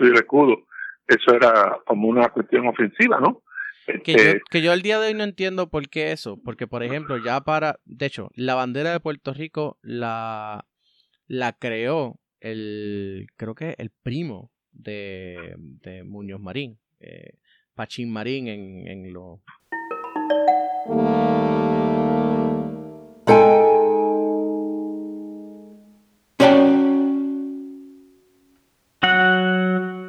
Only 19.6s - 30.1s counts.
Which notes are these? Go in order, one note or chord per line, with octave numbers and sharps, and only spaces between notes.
E4
A#4
B5
D#4
D5
F#5
D#2 G3 A3 A#3
G#3 D#4 A4 F5 G5 G#5
C#4 F#4 D5 F5 G5 A5
F#3 F#4 F#5